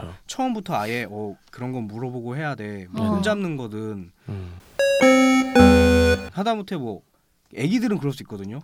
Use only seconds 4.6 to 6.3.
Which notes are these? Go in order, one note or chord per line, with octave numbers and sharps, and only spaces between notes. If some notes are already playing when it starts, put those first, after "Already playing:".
C#5
C4 C5 C#7
E2 G3 B3 B4